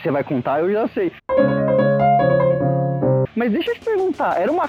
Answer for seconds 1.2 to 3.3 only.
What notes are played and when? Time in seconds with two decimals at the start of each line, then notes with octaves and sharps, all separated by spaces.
1.29 C5
1.37 C#3 G#3 C#4 C#5
1.48 C#5
1.57 D#5
1.68 C5
1.78 C#3 G#3 C#4 C#5
1.99 F5
2.19 C#3 F3 C4 C#5
2.30 C#5
2.40 C5
2.50 C#5
2.60 C#3 F3 C4
3.01 C3 G3 C4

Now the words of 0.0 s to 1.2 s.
você vai contar, eu já sei.